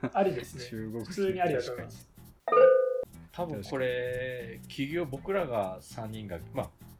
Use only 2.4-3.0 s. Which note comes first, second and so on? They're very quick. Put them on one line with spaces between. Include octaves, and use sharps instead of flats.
E5 A4 B4 C5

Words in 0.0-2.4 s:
ありですね。中国普通にありだと思います。